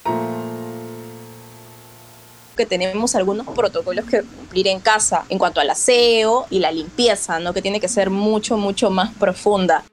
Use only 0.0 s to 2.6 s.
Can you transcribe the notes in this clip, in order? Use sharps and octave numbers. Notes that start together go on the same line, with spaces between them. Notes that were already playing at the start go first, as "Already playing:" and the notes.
A#2 F3 A3 A#5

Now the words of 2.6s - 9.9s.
Que tenemos algunos protocolos que cumplir en casa en cuanto al aseo y la limpieza, ¿no? Que tiene que ser mucho, mucho más profunda.